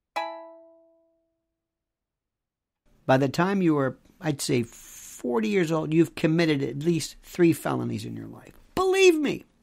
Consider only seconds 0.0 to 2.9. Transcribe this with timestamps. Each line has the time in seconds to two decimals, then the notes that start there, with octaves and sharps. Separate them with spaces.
0.16 E4 G#5 A5 B5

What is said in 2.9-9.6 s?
by the time you were i'd say 40 years old, you've committed at least three felonies in your life. Believe me.